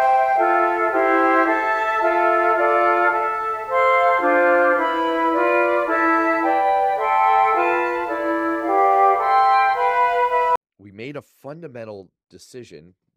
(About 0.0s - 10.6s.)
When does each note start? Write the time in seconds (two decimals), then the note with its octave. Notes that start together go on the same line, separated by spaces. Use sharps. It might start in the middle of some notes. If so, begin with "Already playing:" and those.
Already playing: C5 E5 G5
0.35 F4 A4 E5
0.90 E4 G4 C5
1.46 A4 E5 A5
2.00 F4 A4 E5
2.56 F4 A4 D5
3.10 A4 E5 A5
3.66 A4 C5 F5 C6
4.21 D4 F4 C5
4.76 E4 B4 E5 B5
5.31 F4 B4 D5
5.86 E4 A4 E5 A5
6.41 B4 D5 G5
6.96 A4 E5 G5 C6
7.52 F4 B4 F5 A5
8.06 E4 A4 D5
8.62 G4 B4 D5 F5
9.17 A4 E5 G5 C6
9.73 B4 F5 B5
10.27 B4 E5 B5